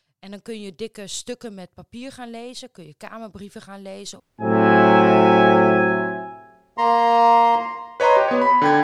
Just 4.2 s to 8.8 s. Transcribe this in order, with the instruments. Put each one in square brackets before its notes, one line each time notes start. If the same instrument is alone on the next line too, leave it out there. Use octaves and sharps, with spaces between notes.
[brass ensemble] A2 C3 F#3 E5 G#5
[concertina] A#3 A#5 C6
[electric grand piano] B4 C#5 D#5 A#5 C6
G4
B3 C#5
B5
D3 G5 G#6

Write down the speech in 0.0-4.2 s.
En dan kun je dikke stukken met papier gaan lezen, kun je kamerbrieven gaan lezen